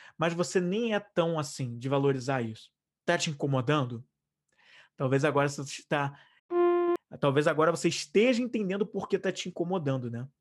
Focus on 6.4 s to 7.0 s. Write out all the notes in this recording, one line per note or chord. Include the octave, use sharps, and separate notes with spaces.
F4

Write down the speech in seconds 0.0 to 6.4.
mas você nem é tão assim de valorizar isso? Está te incomodando? Talvez agora você está,